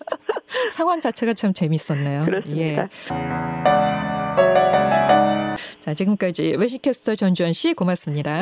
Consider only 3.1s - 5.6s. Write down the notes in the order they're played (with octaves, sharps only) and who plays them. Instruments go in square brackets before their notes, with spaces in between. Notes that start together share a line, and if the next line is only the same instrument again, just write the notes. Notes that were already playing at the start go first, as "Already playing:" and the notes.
Already playing: [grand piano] E2 C#3
E2
C#2 D5 F#5
C#2
F#3 C#5 E5
D5 F#5
C#2 D5 F#5
E5 G#5
G#2 D5 F#5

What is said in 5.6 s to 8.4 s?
자, 지금까지 외식캐스터 전주현 씨 고맙습니다.